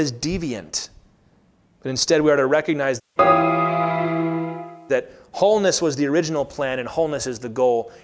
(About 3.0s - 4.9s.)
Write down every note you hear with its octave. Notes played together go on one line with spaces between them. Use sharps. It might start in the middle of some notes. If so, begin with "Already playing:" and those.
E3 E4 F4 G4 C#5 F5 D#6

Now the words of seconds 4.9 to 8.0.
that wholeness was the original plan and wholeness is the goal